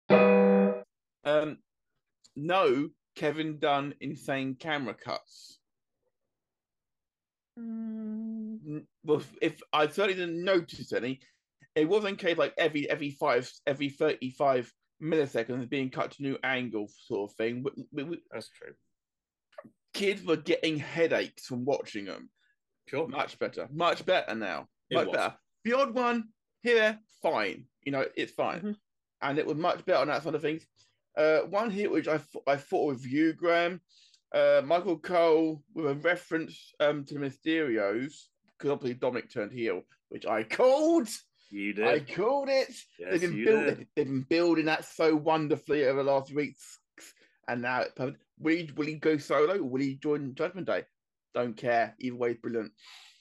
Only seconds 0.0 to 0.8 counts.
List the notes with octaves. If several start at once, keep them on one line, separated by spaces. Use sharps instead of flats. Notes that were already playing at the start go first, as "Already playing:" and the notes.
G3 B4 D#5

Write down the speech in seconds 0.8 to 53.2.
Um. No, Kevin Dunn insane camera cuts. Mm. Well, if I certainly didn't notice any, it wasn't case like every every five every thirty five milliseconds being cut to new angle sort of thing. That's true. Kids were getting headaches from watching them. Sure, much better, much better now. It much was. better. The odd one here, fine. You know, it's fine, mm-hmm. and it was much better on that sort of things. Uh, one here which I I thought with you, Graham, uh, Michael Cole with a reference um, to the Mysterios, because obviously Dominic turned heel, which I called. You did. I called it. Yes, they've, been building, they've been building that so wonderfully over the last weeks. And now, will he, will he go solo or will he join Judgment Day? Don't care. Either way, brilliant.